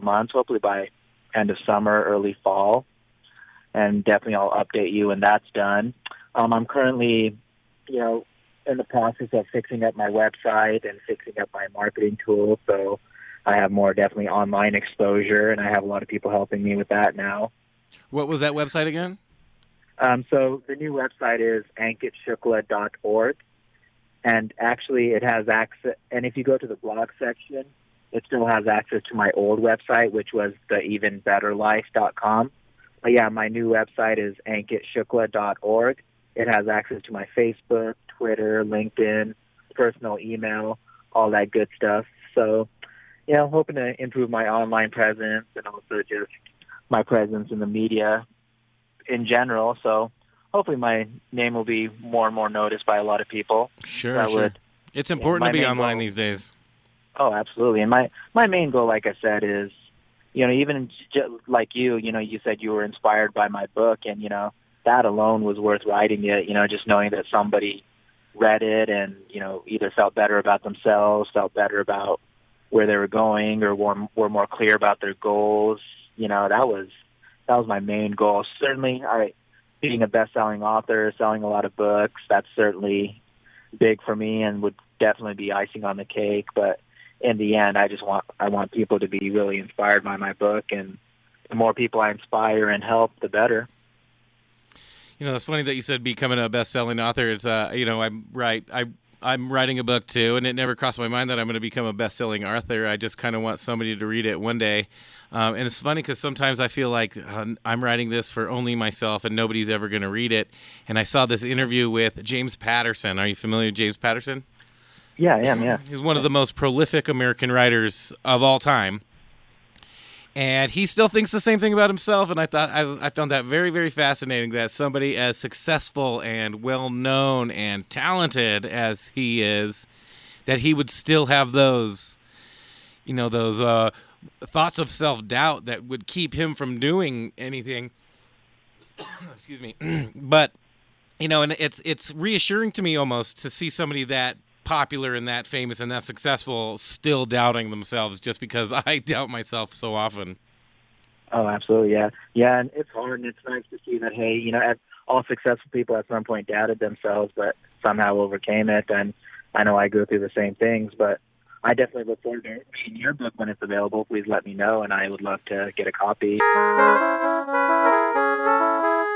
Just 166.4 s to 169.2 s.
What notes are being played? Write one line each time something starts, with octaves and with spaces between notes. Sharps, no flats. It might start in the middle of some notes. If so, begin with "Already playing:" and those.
Already playing: G#4 A#4
G#3
C#4 C5
B4
C5
E4
C#4
C#4
B4
E4
A#4
G#4
C#4 G#4
C#4
A4
E4
G#4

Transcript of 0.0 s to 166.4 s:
months, hopefully by end of summer, early fall, and definitely I'll update you when that's done. Um, I'm currently, you know, in the process of fixing up my website and fixing up my marketing tools, so I have more definitely online exposure, and I have a lot of people helping me with that now. What was that website again? Um, so the new website is ankitshukla.org, and actually it has access. And if you go to the blog section, it still has access to my old website, which was the evenbetterlife.com. But yeah, my new website is ankitshukla.org, it has access to my Facebook, Twitter, LinkedIn, personal email, all that good stuff. So, yeah, I'm hoping to improve my online presence and also just my presence in the media in general. So, hopefully, my name will be more and more noticed by a lot of people. Sure, sure. would- It's important to be online goal- these days. Oh, absolutely. And my my main goal, like I said, is you know even like you, you know, you said you were inspired by my book, and you know that alone was worth writing it. You know, just knowing that somebody read it and you know either felt better about themselves, felt better about where they were going, or were were more clear about their goals. You know, that was that was my main goal. Certainly, I being a best-selling author, selling a lot of books, that's certainly big for me and would definitely be icing on the cake. But in the end, I just want I want people to be really inspired by my book, and the more people I inspire and help, the better. You know, it's funny that you said becoming a best-selling author. It's uh, you know, I'm right. I I'm writing a book too, and it never crossed my mind that I'm going to become a best-selling author. I just kind of want somebody to read it one day. Um, and it's funny because sometimes I feel like uh, I'm writing this for only myself, and nobody's ever going to read it. And I saw this interview with James Patterson. Are you familiar with James Patterson? Yeah, I am. Yeah. He's one of the most prolific American writers of all time. And he still thinks the same thing about himself. And I thought I, I found that very, very fascinating that somebody as successful and well known and talented as he is, that he would still have those, you know, those uh, thoughts of self doubt that would keep him from doing anything. Excuse me. but you know, and it's it's reassuring to me almost to see somebody that popular and that famous and that successful still doubting themselves just because I doubt myself so often. Oh, absolutely. Yeah, yeah. And it's hard, and it's nice to see that. Hey, you know, all successful people at some point doubted themselves, but somehow overcame it. And I know I go through the same things, but I definitely look forward to reading your book when it's available. Please let me know, and I would love to get a copy.